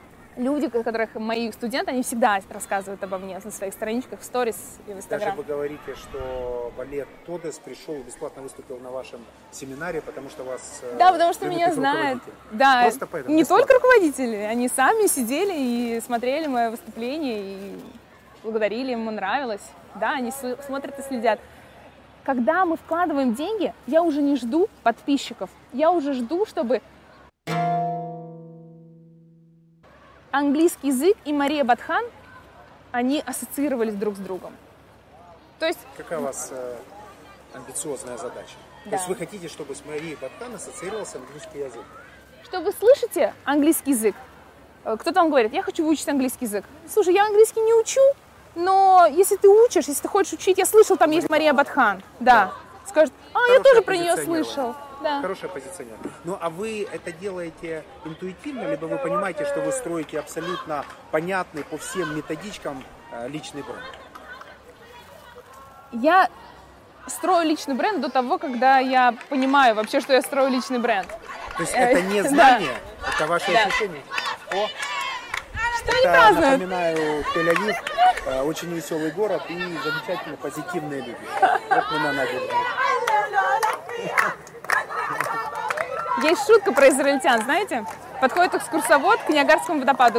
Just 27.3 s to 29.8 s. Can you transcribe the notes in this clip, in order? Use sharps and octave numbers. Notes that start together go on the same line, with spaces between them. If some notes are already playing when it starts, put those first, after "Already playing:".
E3 A#3 E4 F4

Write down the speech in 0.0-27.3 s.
Люди, которых мои студенты, они всегда рассказывают обо мне на своих страничках, в сторис и в Даже Инстаграм. вы говорите, что Валет Тодес пришел и бесплатно выступил на вашем семинаре, потому что вас э, Да, потому что меня знают. Да, Просто поэтому, не бесплатно. только руководители, они сами сидели и смотрели мое выступление и благодарили, ему нравилось. Да, они смотрят и следят. Когда мы вкладываем деньги, я уже не жду подписчиков. Я уже жду, чтобы